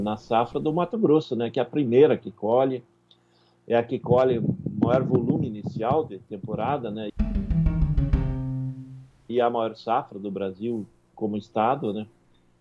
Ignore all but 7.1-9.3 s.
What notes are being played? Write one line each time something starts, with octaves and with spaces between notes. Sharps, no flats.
A3
G3
E3
D#3
D3
C#3
C3